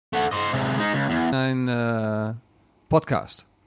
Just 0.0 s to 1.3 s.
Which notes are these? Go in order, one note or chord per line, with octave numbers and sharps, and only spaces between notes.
A3 F#5
C5 D#5
C3 G#3
G#3 D#4
C#2
E2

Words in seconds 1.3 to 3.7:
ein äh, Podcast?